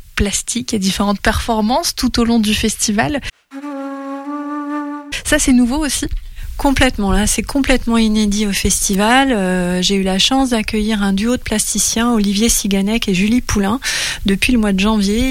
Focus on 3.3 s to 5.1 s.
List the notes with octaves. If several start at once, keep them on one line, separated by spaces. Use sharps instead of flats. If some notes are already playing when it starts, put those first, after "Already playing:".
C#4
D4
C#4
D4